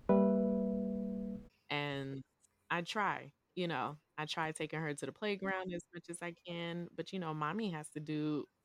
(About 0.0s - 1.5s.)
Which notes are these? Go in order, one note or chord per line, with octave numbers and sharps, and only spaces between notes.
G3 A#3 B4 E5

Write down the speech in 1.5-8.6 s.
And I try, you know, I try taking her to the playground as much as I can, but you know, mommy has to do